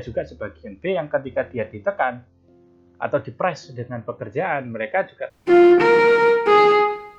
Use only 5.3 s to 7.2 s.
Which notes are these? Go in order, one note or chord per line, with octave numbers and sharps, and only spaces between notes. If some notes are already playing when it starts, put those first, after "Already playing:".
F4
A#4
G#4